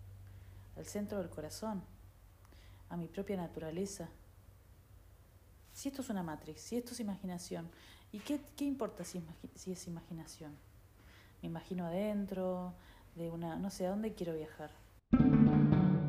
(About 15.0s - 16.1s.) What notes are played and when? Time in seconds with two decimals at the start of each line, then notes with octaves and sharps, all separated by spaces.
15.13 A#3 C4
15.19 D3
15.33 A3 B3
15.46 D3
15.53 G#3 A#3
15.72 D3 E3 F#3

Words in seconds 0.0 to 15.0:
al centro del corazón, a mi propia naturaleza, si esto es una matrix, si esto es imaginación, ¿y qué, qué importa si, si es imaginación? Me imagino adentro, de una, no sé, ¿a dónde quiero viajar?